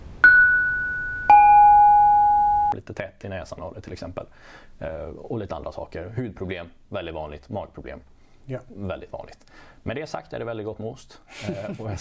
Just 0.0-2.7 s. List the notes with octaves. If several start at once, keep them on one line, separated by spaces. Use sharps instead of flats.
F#6
G#5